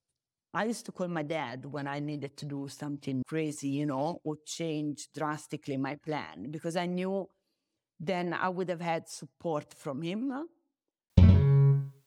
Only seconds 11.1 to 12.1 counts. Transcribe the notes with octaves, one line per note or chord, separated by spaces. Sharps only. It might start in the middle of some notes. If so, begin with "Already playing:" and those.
F2
A3
F#2
C#3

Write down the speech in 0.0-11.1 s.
I used to call my dad when I needed to do something crazy, you know, or change drastically my plan because I knew then I would have had support from him